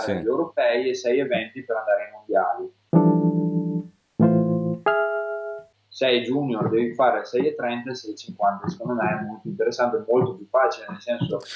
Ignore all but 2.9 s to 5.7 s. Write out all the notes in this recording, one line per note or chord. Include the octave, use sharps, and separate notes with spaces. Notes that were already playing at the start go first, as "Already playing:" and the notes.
E3 F3 G3 D4 A4
A2 E3 F4 C5
G#4 E5 F6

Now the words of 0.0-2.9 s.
sì. agli europei e 6 eventi per andare ai mondiali.